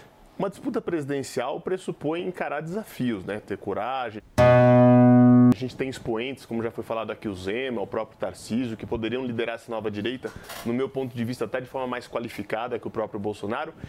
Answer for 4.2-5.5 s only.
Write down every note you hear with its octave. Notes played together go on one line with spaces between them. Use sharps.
B2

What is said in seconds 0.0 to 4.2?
Uma disputa presidencial pressupõe encarar desafios, né? ter coragem.